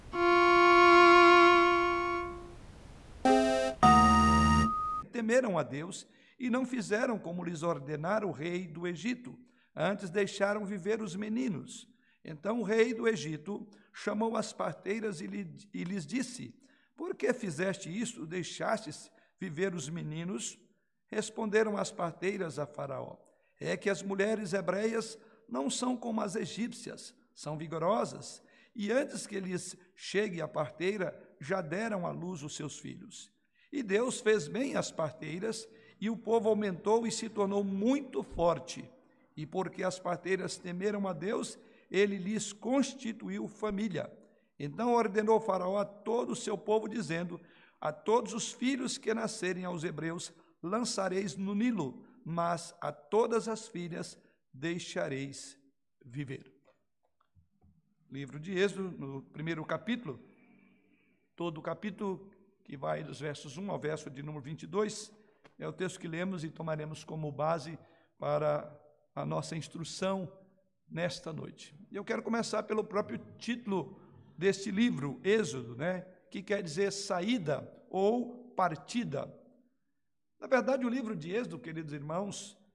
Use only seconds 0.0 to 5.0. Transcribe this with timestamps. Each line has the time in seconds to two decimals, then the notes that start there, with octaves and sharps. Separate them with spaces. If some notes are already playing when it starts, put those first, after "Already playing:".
0.17 F4 C#6
3.25 C4 G#4 E5 G5
3.83 D#2 C#3 A3 E4 F#5 A#5 D#6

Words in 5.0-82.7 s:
temeram a Deus e não fizeram como lhes ordenara o rei do Egito, antes deixaram viver os meninos. Então o rei do Egito chamou as parteiras e, lhe, e lhes disse: Por que fizeste isto? Deixastes viver os meninos? Responderam as parteiras a Faraó: É que as mulheres hebreias não são como as egípcias, são vigorosas, e antes que lhes chegue a parteira, já deram à luz os seus filhos. E Deus fez bem as parteiras, e o povo aumentou e se tornou muito forte. E porque as parteiras temeram a Deus, ele lhes constituiu família. Então ordenou Faraó a todo o seu povo, dizendo: A todos os filhos que nascerem aos hebreus lançareis no Nilo, mas a todas as filhas deixareis viver. Livro de Êxodo, no primeiro capítulo, todo o capítulo que vai dos versos 1 ao verso de número 22, é o texto que lemos e tomaremos como base para a nossa instrução nesta noite. Eu quero começar pelo próprio título deste livro, Êxodo, né, que quer dizer saída ou partida. Na verdade, o livro de Êxodo, queridos irmãos,